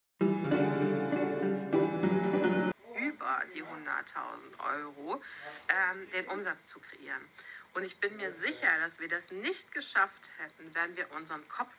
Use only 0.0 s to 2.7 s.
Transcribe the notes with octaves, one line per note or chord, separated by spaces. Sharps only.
E3 G3
C#3
D3 D4 F#4
G3
D4 F#4
G3
E3 D4 G4 B4
F#3 G3
G3
D4 G4 B4
F#3